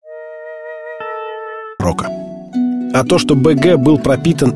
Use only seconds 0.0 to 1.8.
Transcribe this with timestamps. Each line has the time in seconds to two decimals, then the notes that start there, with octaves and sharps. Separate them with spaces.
0.04 A#4 D#5
1.00 A4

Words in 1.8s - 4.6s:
Рока. А то, что БГ был пропитан